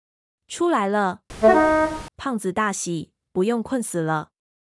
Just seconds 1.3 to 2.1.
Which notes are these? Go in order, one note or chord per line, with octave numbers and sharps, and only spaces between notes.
A3
F#4
D#4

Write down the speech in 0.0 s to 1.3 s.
出来了！